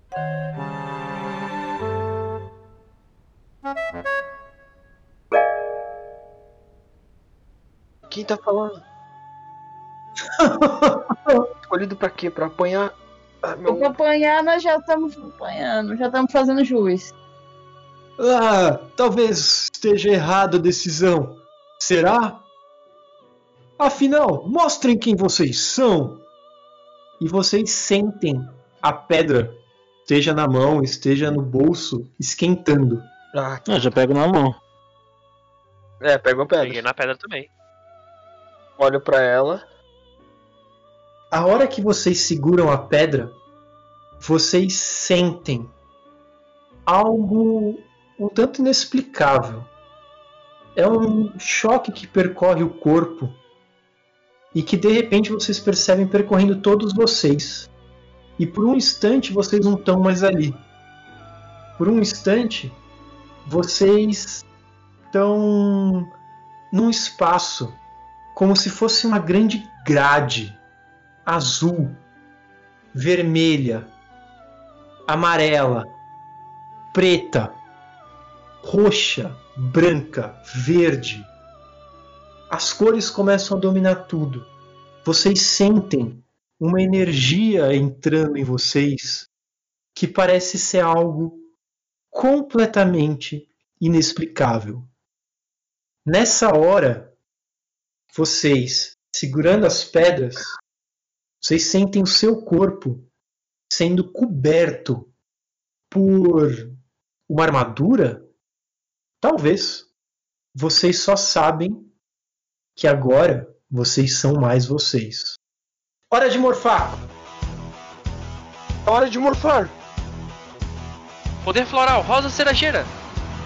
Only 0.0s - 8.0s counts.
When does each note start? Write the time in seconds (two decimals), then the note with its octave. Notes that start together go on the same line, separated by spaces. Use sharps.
0.12 D#3 C4 C5 C#5 F#5
0.56 C#3 G3 C5 A5
1.50 D4
1.80 G2 A3
3.64 C#4
3.76 E5
3.92 F2
4.05 C#5
5.32 G#4 A#4 D5 D#5 F5 G#5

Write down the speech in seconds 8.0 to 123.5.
Quem tá falando? Escolhido pra quê? Pra apanhar? Ah, meu... Pra apanhar, nós já estamos apanhando, já estamos fazendo juiz. Ah, talvez esteja errada a decisão. Será? Afinal, mostrem quem vocês são. E vocês sentem a pedra, esteja na mão, esteja no bolso, esquentando. Ah, Ah, já pego na mão. É, pega a pedra. Peguei na pedra também. Olho pra ela. A hora que vocês seguram a pedra, vocês sentem algo um tanto inexplicável. É um choque que percorre o corpo e que de repente vocês percebem percorrendo todos vocês. E por um instante vocês não estão mais ali. Por um instante vocês estão num espaço como se fosse uma grande grade azul, vermelha, amarela, preta, roxa, branca, verde. As cores começam a dominar tudo. Vocês sentem uma energia entrando em vocês que parece ser algo completamente inexplicável. Nessa hora, vocês, segurando as pedras, vocês sentem o seu corpo sendo coberto por uma armadura? Talvez. Vocês só sabem que agora vocês são mais vocês. Hora de morfar! Hora de morfar. Poder floral, rosa cerejeira.